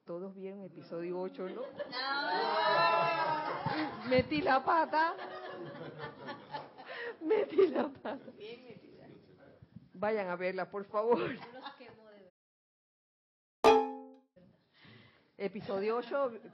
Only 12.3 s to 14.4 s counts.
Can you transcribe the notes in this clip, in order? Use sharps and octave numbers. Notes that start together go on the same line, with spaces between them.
C4 A4 G#5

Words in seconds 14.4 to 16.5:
Episodio 8